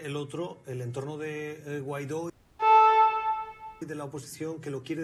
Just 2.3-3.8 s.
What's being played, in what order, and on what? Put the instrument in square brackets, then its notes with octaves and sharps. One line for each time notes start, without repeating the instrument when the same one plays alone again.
[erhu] A4